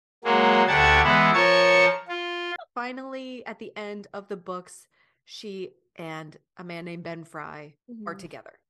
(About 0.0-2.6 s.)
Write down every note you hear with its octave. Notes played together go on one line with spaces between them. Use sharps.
F#3 G#3 A#3
D2 D4 G4 F#5 A5 G#6
E3 G#3 B3 E4
F3 A#4 C#5 A5 C#6 G#6
F4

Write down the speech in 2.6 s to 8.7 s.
Finally, at the end of the books, she and a man named Ben Frye are Mhm. together.